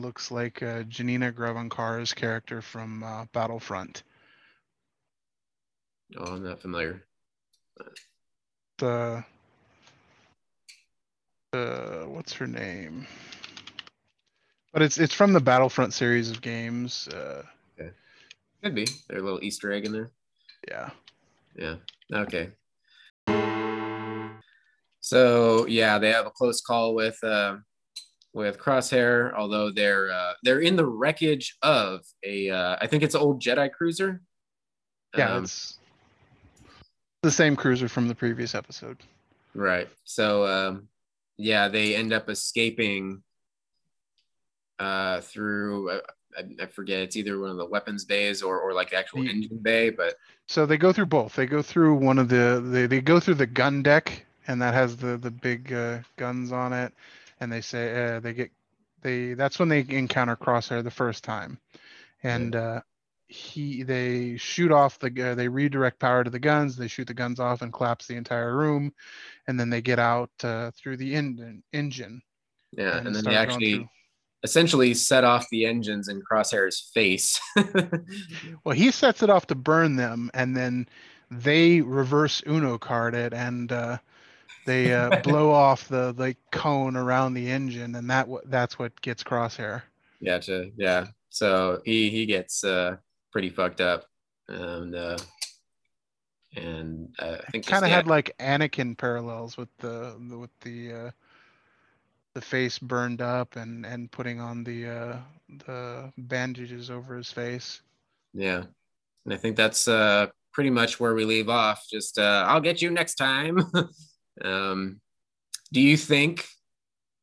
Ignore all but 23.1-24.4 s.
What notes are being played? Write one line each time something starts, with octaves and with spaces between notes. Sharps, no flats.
A2 G#3 A3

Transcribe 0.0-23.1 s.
looks like uh, Janina Gavankar's character from uh, Battlefront. oh i'm not familiar The uh, what's her name? But it's it's from the Battlefront series of games. Uh, Could be. There's a little Easter egg in there. yeah, Yeah. Okay.